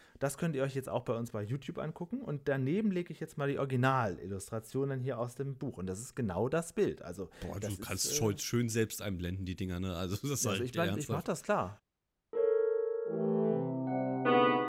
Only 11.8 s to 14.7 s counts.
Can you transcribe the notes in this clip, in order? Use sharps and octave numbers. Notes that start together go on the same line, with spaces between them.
A4 A#4 C#5
E3 A3 G4
C3
G3 C4 E4 F#5
D2 B3 D#4 G#4 B4 C#6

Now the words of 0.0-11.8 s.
Das könnt ihr euch jetzt auch bei uns bei YouTube angucken. Und daneben lege ich jetzt mal die Originalillustrationen hier aus dem Buch. Und das ist genau das Bild. Also, Boah, du kannst ist, äh, schon schön selbst einblenden, die Dinger, ne? Also, das ist Also halt ich, mein, ich mach das klar.